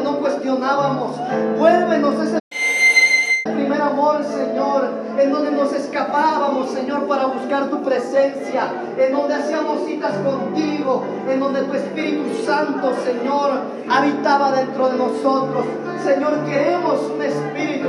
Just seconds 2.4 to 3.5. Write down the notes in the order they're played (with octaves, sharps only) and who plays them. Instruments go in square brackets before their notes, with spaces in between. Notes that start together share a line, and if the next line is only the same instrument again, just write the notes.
[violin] C7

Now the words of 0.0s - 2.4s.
no cuestionábamos. Vuélvenos ese